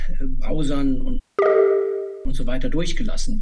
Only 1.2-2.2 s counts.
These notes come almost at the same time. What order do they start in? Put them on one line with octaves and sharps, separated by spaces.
G4 D#5 A4